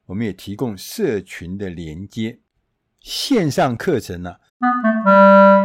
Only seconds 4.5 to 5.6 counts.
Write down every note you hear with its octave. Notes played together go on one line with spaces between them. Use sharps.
B3
A3
G3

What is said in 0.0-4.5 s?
我们也提供社群的连接，线上课程呢，